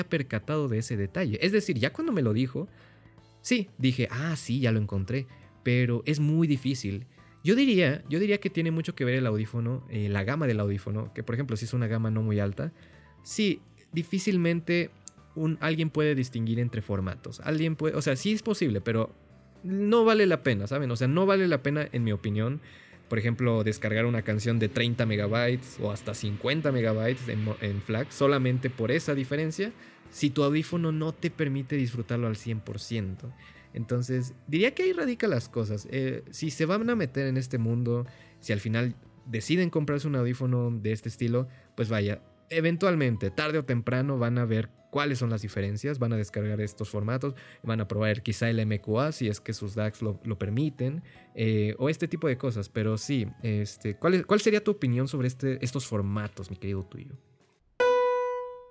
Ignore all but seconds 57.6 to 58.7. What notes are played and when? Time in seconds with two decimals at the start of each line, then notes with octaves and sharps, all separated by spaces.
57.80 B4